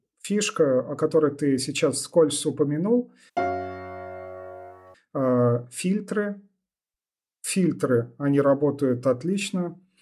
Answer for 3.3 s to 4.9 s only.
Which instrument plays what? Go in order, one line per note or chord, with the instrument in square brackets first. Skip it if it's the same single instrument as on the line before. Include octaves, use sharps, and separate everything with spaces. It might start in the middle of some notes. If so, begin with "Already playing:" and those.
[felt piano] F#2 F#4 C#5 [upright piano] F5